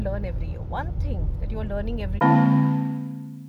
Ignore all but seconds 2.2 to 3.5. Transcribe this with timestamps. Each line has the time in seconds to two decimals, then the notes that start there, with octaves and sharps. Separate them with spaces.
2.21 D3 G#3 A#3 C4 E4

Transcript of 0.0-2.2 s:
learn every year. One thing that you are learning every